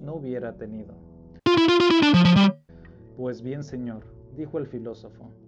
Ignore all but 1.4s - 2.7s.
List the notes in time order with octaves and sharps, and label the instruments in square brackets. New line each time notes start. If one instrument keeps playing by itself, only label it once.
[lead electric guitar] F4
E4
F4
F4
E4
D4
F3
F3
G3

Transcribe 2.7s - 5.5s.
Pues bien, señor, dijo el filósofo,